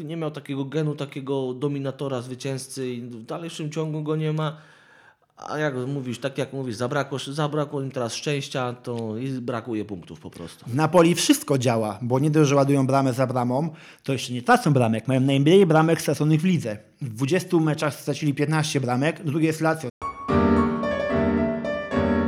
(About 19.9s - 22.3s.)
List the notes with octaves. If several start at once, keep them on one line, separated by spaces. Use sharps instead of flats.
C#6
E2 D3 G3 A#3 D6
C#6
D5
C#5
D5
E2 D3 G3 A#3 E5
E5
D5
E2 D3 G3 A#3 C#5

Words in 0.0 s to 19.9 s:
nie miał takiego genu, takiego dominatora, zwycięzcy i w dalszym ciągu go nie ma. A jak mówisz, tak jak mówisz, zabrakło, zabrakło im teraz szczęścia, to i brakuje punktów po prostu. W Napoli wszystko działa, bo nie dość, że ładują bramę za bramą, to jeszcze nie tracą bramek. Mają najmniej bramek straconych w lidze. W 20 meczach stracili 15 bramek, drugie jest Lazio,